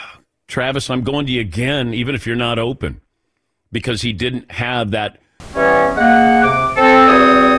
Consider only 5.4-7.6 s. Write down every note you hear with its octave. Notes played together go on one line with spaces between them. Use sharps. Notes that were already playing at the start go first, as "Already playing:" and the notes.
E3 G3 B3 C#4
G#3 A#3 F#5
C3 D6
C4 A4
E2 G3 C4 F#4 C#5 D#6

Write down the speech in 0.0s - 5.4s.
Travis, I'm going to you again, even if you're not open, because he didn't have that.